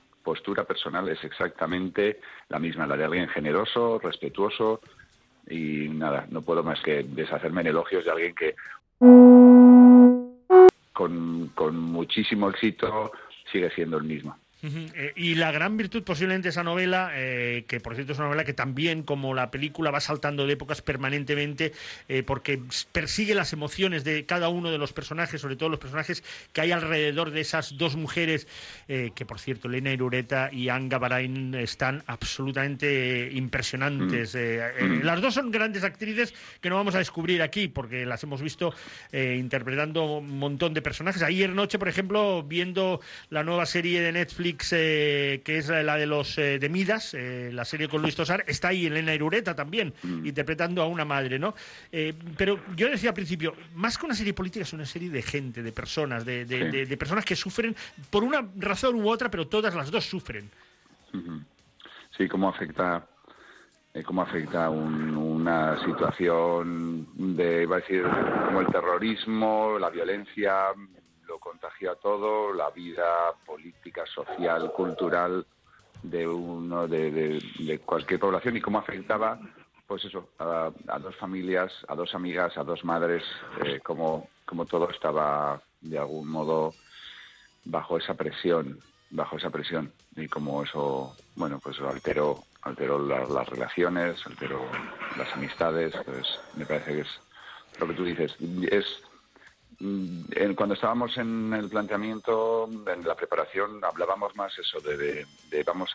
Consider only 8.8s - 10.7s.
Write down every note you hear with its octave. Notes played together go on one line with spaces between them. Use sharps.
B3
F#4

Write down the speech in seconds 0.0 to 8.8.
postura personal es exactamente la misma, la de alguien generoso, respetuoso y nada, no puedo más que deshacerme en elogios de alguien que